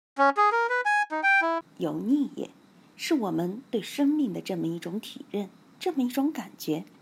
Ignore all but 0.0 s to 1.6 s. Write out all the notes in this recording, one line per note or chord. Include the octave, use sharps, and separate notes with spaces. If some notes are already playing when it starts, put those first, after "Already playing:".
C#4
G#4
A#4
B4
G#5
D#4
G5
E4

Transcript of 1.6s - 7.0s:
有逆也，是我们对生命的这么一种体认，这么一种感觉，